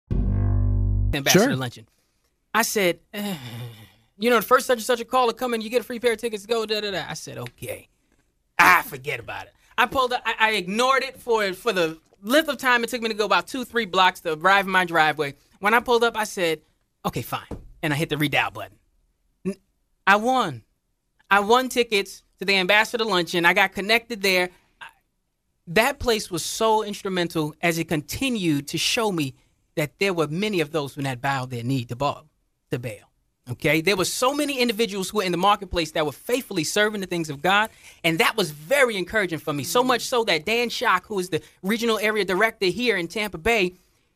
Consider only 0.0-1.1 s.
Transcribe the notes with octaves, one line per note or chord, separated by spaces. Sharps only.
G1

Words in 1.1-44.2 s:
Ambassador Sure. Luncheon. I said, "Eh, you know, the first such and such a caller come in, you get a free pair of tickets to go, da da da. I said, okay. I forget about it. I pulled up, I, I ignored it for for the length of time it took me to go about two, three blocks to arrive in my driveway. When I pulled up, I said, okay, fine. And I hit the redial button. I won. I won tickets to the ambassador luncheon. I got connected there. That place was so instrumental as it continued to show me that there were many of those who had bowed their knee to Baal, to Baal. Okay, there were so many individuals who were in the marketplace that were faithfully serving the things of God, and that was very encouraging for me. So much so that Dan Shock, who is the regional area director here in Tampa Bay,